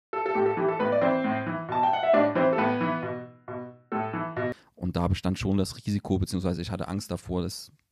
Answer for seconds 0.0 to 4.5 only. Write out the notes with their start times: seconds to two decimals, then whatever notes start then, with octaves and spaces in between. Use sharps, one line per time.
0.13 A4
0.26 A4
0.35 A2 G4
0.46 A4
0.57 E3 G4
0.68 A4
0.79 A2 B3 B4
0.92 D5
1.02 E3 C4 C5
1.24 A2
1.46 E3
1.68 B2 A5
1.83 G5
1.93 F#5
2.03 E5
2.13 A2 D4 D5
2.35 E3 C4 C5
2.53 A4
2.58 A2 B3 B4
2.81 E3
3.02 B2
3.48 B2
3.92 A2 A4
4.13 E3
4.36 B2